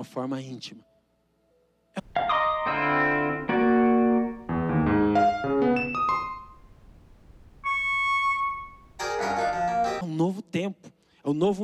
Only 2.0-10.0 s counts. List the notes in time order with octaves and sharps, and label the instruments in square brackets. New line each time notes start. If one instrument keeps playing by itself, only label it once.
[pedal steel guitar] F5
D#5 A#5 C6 D6 D#6
D3 C4 E4 F4 E6
A#3 F#4 D5
[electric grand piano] E2
D#2
G#2
F5
C#3
B3
E7
D#6
C6
[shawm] C#6
[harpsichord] G#4 A#4 C5 D5 G5 A#5
C2 G2 C#4 A#4 A#5
D4 D#4 F4
F3
A#3
C4 G4 D#5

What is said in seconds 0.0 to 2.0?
forma íntima. É